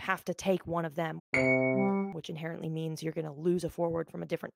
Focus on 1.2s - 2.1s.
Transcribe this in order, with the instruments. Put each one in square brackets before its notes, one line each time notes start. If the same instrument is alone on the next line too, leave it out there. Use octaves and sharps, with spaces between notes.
[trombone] C3 [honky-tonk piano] C#7
[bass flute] G3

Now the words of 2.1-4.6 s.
which inherently means you're going to lose a forward from a different,